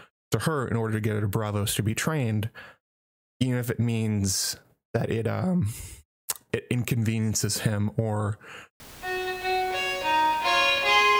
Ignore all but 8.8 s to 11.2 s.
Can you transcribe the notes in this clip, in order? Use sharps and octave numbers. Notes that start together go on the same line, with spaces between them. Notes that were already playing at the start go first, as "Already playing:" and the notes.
F#4
F#4
C#5
D#4
F4 C#5
G#4 C6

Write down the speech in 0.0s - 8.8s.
to her in order to get her to Braavos to be trained, even if it means that it um it inconveniences him or